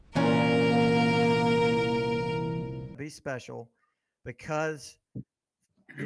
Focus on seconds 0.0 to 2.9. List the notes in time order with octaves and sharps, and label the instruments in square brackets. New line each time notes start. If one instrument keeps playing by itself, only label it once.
[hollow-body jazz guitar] C2 A#2 C#4 [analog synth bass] E3 [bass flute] A#3 [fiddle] A#4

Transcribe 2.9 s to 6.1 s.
be special because, you